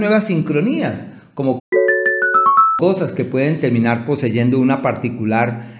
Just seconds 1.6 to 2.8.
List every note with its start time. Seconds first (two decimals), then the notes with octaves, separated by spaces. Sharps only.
1.72 F#4 A4 C#5 B6
1.88 A6
2.06 A6
2.22 F#6
2.34 E6
2.46 C#6
2.57 E6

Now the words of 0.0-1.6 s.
nuevas sincronías, como